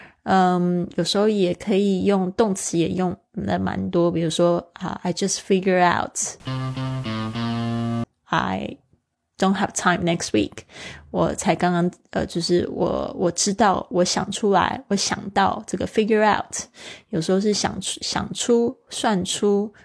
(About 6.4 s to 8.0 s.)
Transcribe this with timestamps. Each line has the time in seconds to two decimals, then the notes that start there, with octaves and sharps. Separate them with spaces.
6.47 C3
6.77 C3
7.05 A2
7.35 A#2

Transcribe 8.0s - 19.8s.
I。Don't have time next week。我才刚刚呃，就是我我知道，我想出来，我想到这个 figure out，有时候是想出想出算出。